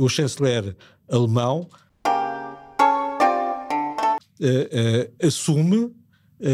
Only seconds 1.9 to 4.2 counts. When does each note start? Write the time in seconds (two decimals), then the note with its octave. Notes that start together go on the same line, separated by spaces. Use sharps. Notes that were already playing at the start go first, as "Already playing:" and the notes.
2.05 C#3 A#3 G4
2.79 C#4 G#4 A4 C#5
3.20 C4 F4 G4 D5
3.70 D3
3.98 A3 A4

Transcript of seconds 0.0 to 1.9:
O chanceler alemão